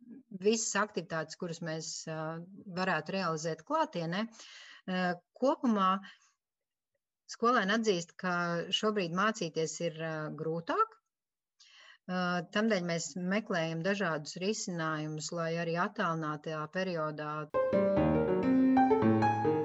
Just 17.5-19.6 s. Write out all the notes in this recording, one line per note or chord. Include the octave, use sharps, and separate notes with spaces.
C5
G3
D#2
A#4
F#3
C4
G5
A4
A2
G#5
D#3